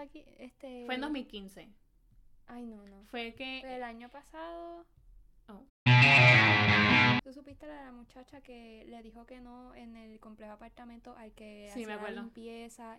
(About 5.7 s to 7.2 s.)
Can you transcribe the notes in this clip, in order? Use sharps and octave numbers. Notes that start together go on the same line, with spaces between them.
B2
C#3
B2
A2
G#2
G#2
B2